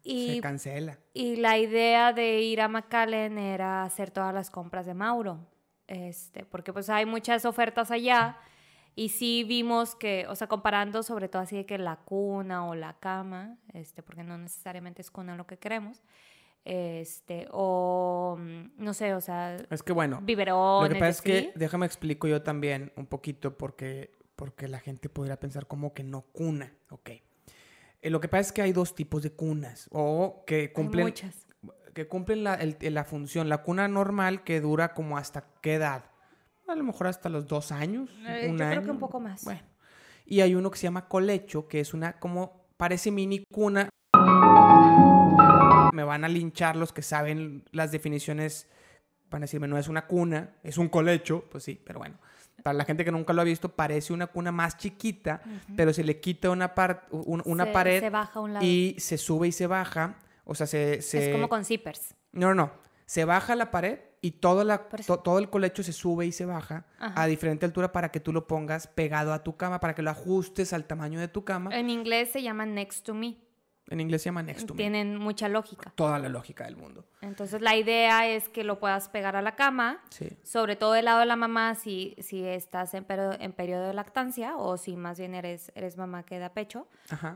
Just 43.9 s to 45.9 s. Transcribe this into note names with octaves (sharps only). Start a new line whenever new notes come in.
F#3 D#6
C#6
G#2 A5
G#5
E3 G#5
F#2
D#3
E6
D#2 D#6
C#6
B5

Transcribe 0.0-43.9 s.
Y- Se cancela. Y la idea de ir a McAllen era hacer todas las compras de Mauro. Este, porque pues hay muchas ofertas allá. Y sí vimos que, o sea, comparando sobre todo así de que la cuna o la cama, este, porque no necesariamente es cuna lo que queremos. Este, o mm, no sé, o sea, Es que bueno, biberón. lo que pasa es que, déjame explico yo también un poquito porque, porque la gente podría pensar como que no cuna. Ok. Eh, lo que pasa es que hay dos tipos de cunas o que cumplen, muchas. que cumplen la, el- la función. La cuna normal que dura como hasta qué edad. A lo mejor hasta los dos años. Eh, un yo creo año. que un poco más. Bueno. Y hay uno que se llama colecho, que es una como parece mini cuna.